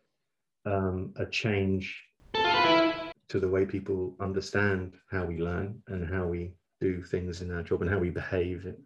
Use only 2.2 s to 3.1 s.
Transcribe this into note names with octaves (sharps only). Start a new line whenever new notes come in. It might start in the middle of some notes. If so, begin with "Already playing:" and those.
A4
F4
B4
E4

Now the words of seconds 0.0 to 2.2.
um, a change